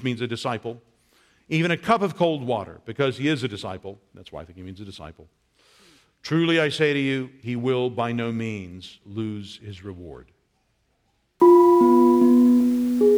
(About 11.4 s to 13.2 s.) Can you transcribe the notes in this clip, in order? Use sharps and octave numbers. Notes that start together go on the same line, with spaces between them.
F4 B5
B3
B3
B3
G#4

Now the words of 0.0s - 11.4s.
means a disciple, even a cup of cold water, because he is a disciple, that's why I think he means a disciple. Truly I say to you, he will by no means lose his reward.